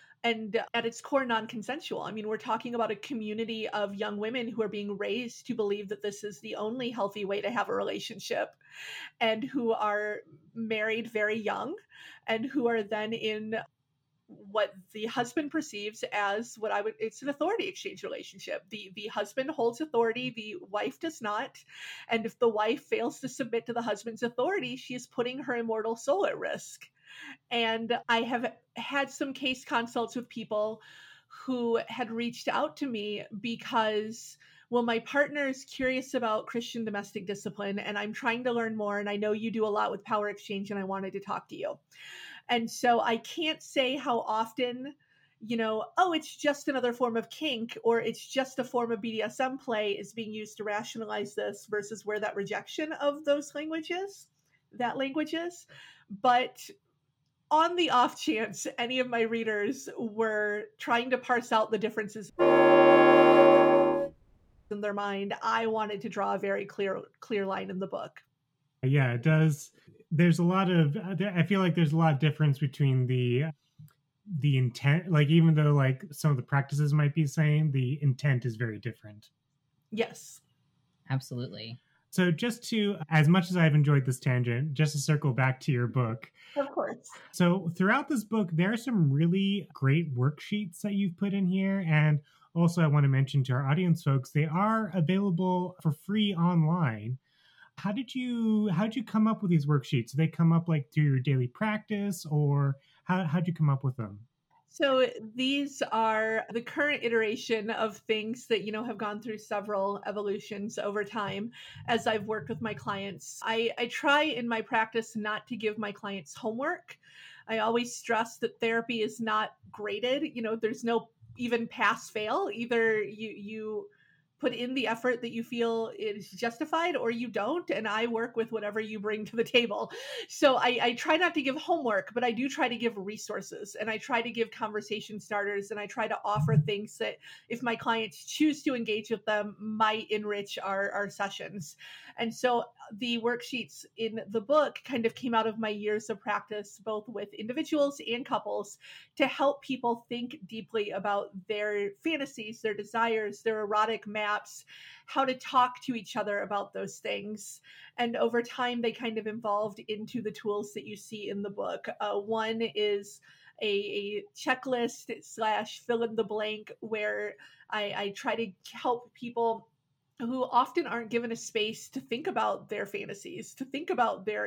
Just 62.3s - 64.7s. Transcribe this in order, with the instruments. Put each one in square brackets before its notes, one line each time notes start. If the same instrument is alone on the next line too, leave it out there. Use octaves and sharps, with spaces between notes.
[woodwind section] D#2 D#3 C4 F4 C#5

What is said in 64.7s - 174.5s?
in their mind, I wanted to draw a very clear clear line in the book. Yeah, it does. There's a lot of I feel like there's a lot of difference between the the intent like even though like some of the practices might be the same the intent is very different yes absolutely so just to as much as i've enjoyed this tangent just to circle back to your book. Of course. So throughout this book there are some really great worksheets that you've put in here. And also i want to mention to our audience folks they are available for free online. How did you how did you come up with these worksheets? Do they come up like through your daily practice or how how'd you come up with them? So these are the current iteration of things that you know have gone through several evolutions over time as I've worked with my clients. I, I try in my practice not to give my clients homework. I always stress that therapy is not graded. You know, there's no even pass fail. Either you you put in the effort that you feel is justified or you don't and i work with whatever you bring to the table. So I, I, try not to give homework but i do try to give resources and i try to give conversation starters and i try to offer things that if my clients choose to engage with them might enrich our, our sessions. And so the worksheets in the book kind of came out of my years of practice both with individuals and couples to help people think deeply about their fantasies their desires their erotic maps, how to talk to each other about those things. And over time, they kind of evolved into the tools that you see in the book. Uh, one is a, a, checklist slash fill in the blank where I, I try to help people who often aren't given a space to think about their fantasies, to think about their